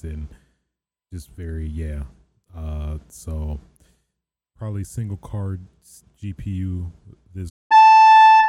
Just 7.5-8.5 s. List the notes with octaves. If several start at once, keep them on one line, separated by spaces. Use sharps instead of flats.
A5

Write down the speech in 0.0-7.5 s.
and just very yeah. Uh, so probably single card GPU this